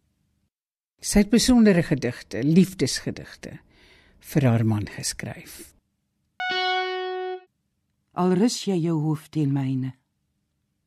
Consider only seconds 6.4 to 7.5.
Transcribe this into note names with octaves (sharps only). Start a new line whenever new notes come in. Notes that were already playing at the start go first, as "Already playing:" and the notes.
Already playing: F#5
F#4